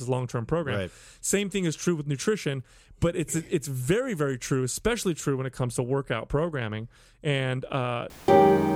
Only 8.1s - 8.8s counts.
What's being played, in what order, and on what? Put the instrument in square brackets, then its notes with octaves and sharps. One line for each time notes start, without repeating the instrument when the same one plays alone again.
[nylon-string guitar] F#2 D#3 G#3 G4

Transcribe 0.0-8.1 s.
this long term program. Right. Same thing is true with nutrition, but it's it's very very true, especially true when it comes to workout programming. And uh,